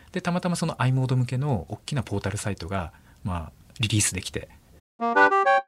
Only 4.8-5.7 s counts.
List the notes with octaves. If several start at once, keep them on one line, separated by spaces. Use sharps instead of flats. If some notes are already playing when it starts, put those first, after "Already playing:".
A#3
D4 G4 B4
G4
C#5 G5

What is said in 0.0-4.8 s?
で、たまたまその i モード向けの大きなポータルサイトが、まあ、リリースできて、